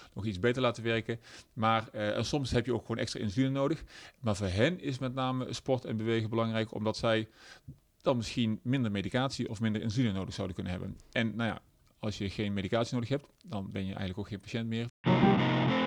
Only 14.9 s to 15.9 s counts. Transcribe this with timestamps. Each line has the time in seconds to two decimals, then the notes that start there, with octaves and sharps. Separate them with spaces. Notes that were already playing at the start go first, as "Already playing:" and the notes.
15.06 C3 F3 F#3 A#3 D#4
15.22 G3
15.37 C3 F3 A#3 D#4
15.68 A3 C4